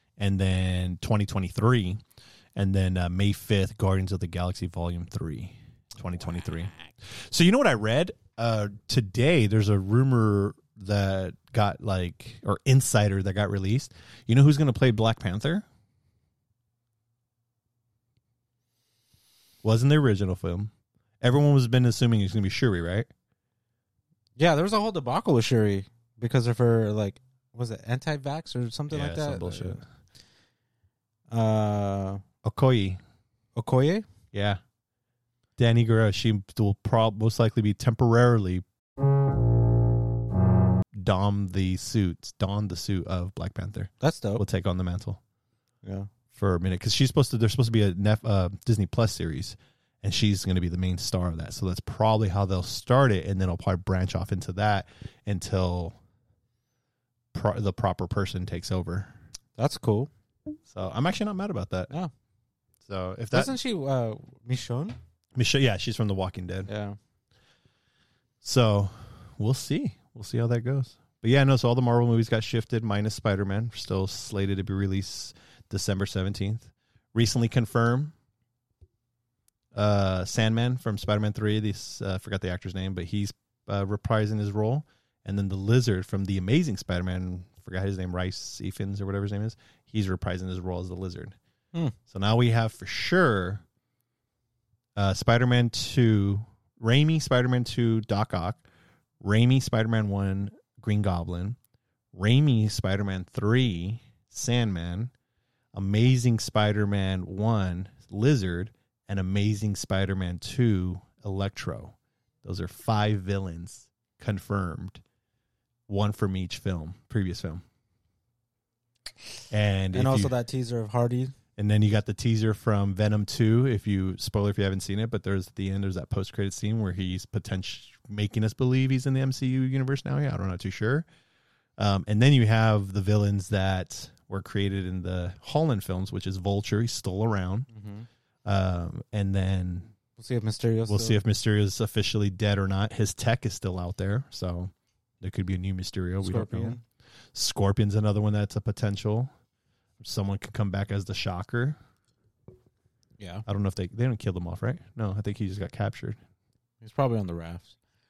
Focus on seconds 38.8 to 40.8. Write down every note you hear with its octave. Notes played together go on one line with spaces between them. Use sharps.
C#3
A#1
F#2 A#2